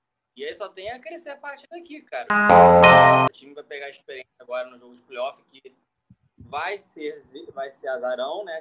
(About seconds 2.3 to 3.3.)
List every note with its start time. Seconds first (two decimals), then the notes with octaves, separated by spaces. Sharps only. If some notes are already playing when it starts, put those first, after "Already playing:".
Already playing: G#3
2.50 F2
2.83 C3 D#5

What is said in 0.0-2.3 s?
E aí só tem a crescer a partir daqui, cara.